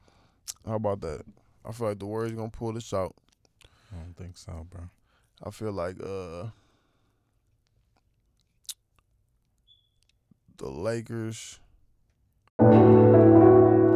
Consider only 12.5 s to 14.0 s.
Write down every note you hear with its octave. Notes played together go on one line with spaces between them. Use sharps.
A2 A3 D4 B4
F#4
A4
E4
E4
F#4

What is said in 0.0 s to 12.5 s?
How about that? I feel like the Warriors gonna pull this out. I don't think so, bro. I feel like uh the Lakers